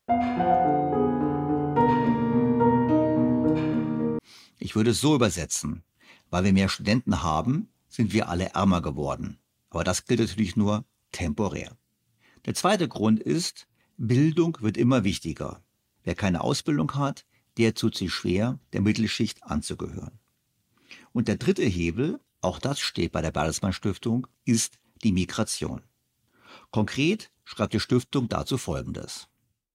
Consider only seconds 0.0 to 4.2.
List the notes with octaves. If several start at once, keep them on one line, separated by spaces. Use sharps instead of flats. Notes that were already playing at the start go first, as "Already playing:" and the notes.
B3 F5
F3 F#5
F5
D3
B3 G#4
D3
D3
B2 A#4
A#3
B2
B2 A#4
D#4
B2
D#3 A#4
A#3
A#3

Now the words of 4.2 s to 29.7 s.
Ich würde es so übersetzen. Weil wir mehr Studenten haben, sind wir alle ärmer geworden. Aber das gilt natürlich nur temporär. Der zweite Grund ist, Bildung wird immer wichtiger. Wer keine Ausbildung hat, der tut sich schwer, der Mittelschicht anzugehören. Und der dritte Hebel, auch das steht bei der Bertelsmann Stiftung, ist die Migration. Konkret schreibt die Stiftung dazu Folgendes.